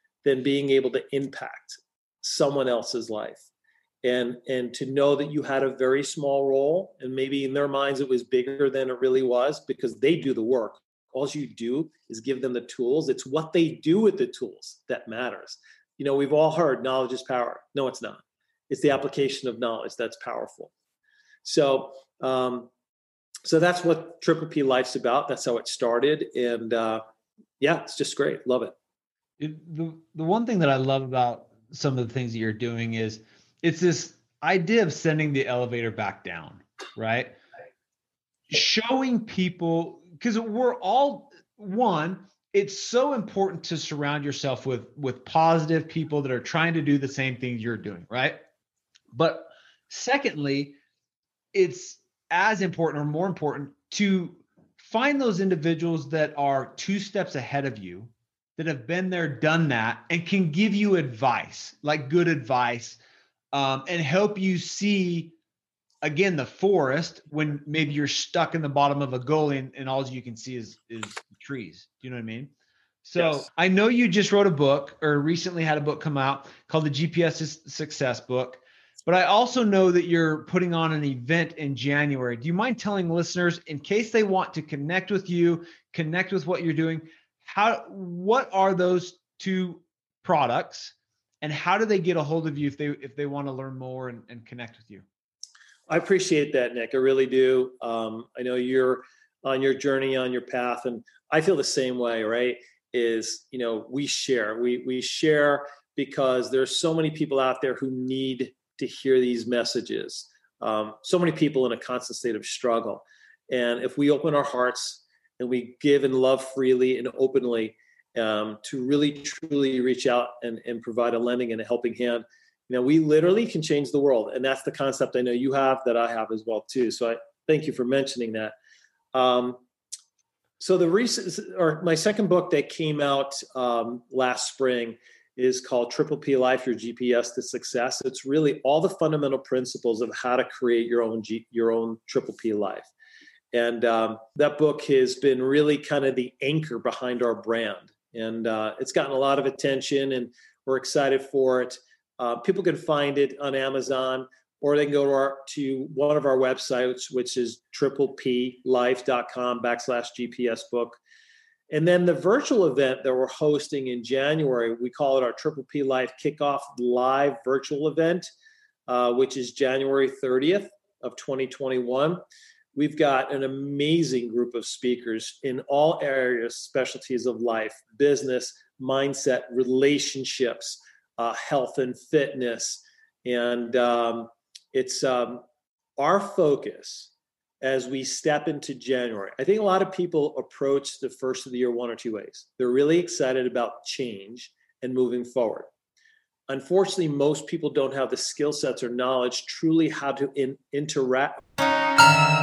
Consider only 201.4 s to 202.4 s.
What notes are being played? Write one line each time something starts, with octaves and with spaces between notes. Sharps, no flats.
C#4 D#4 F#4
D3 D#3 E5 A#5 E6 F6